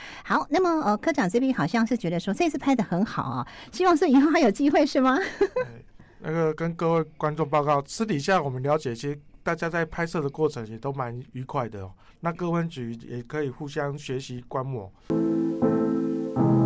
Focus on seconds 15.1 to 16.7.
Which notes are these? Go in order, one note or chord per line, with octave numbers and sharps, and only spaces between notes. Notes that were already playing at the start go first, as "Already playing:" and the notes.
Already playing: E3 A3 C4
E3 A3 C4
C3 E3 G#3